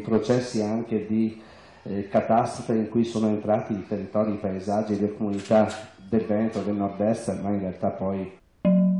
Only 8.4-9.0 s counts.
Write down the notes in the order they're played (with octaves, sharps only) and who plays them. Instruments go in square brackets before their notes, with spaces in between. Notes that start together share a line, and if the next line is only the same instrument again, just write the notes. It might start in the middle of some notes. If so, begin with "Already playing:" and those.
[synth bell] F#3